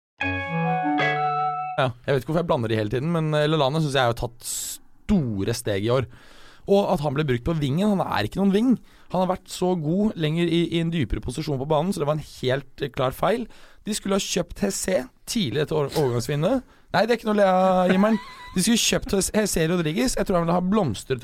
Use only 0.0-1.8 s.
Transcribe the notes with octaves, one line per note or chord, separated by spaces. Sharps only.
F#2 C#5 G#5
E3
F#5
D4
D3 G#4 C#5 E5
E6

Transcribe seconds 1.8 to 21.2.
ja, Jeg vet ikke hvorfor jeg blander de hele tiden, men Lelana syns jeg har tatt store steg i år. Og at han ble brukt på vingen. Han er ikke noen ving. Han har vært så god lenger i, i en dypere posisjon på banen, så det var en helt eh, klar feil. De skulle ha kjøpt Hesse tidlig etter over- overgangsvinduet. Nei, det er ikke noe å le av, Jimmeren. De skulle kjøpt Hesse Rodriguez. Jeg tror han ville ha blomstret